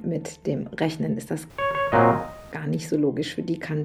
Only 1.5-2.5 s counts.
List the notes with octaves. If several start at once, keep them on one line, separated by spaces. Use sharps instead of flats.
C#5
C#5
A#2 F#3 C4 D#5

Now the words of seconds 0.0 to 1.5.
mit dem Rechnen, ist das